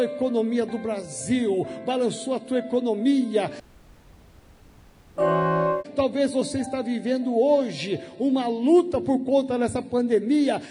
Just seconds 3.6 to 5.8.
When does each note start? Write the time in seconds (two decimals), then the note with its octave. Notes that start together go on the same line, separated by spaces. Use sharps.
5.18 E3 C#4 D#4 F#4 C5 D5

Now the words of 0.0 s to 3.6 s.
a economia do Brasil, balançou a tua economia.